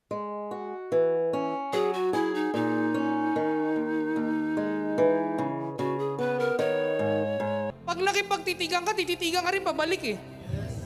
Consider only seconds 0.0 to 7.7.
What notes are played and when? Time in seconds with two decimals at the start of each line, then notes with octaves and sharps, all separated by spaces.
0.11 G#3
0.51 F#4
0.92 E3
1.33 C#4
1.73 F#3 G#4
1.94 F#4
2.13 E4 G#4
2.35 D#4
2.54 A#2 D#4
2.94 C#4
3.36 D#3
3.76 D#2
4.16 D#2
4.57 G#3
4.98 E3
5.38 C#3
5.79 C#3 F#4
5.99 G#4
6.18 B3 B4
6.40 A#4
6.59 D#3 C#5
6.99 G#2
7.40 G#2